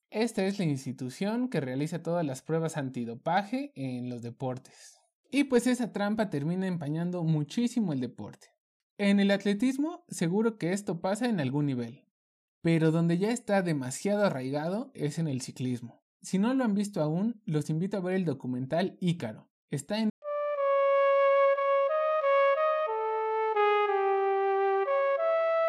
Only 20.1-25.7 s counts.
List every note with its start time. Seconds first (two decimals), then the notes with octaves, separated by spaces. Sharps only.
20.25 D5
20.57 C#5
21.56 C#5
21.89 D#5
22.22 C#5
22.56 D#5
22.88 A4
23.55 G#4
23.88 G4
24.86 C#5
25.19 E5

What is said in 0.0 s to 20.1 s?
Esta es la institución que realiza todas las pruebas antidopaje en los deportes. Y pues esa trampa termina empañando muchísimo el deporte. En el atletismo seguro que esto pasa en algún nivel, pero donde ya está demasiado arraigado es en el ciclismo. Si no lo han visto aún, los invito a ver el documental Ícaro, Está en